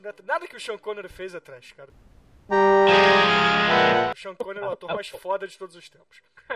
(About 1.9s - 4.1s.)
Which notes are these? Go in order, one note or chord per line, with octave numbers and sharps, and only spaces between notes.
G3 G4 G5 A#5
F3 G#3 G#4 G#5
F6
A#2 B4 E5 F#5 G5 A5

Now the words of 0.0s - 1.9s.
Não é Nada que o Sean Connery fez é trash, cara.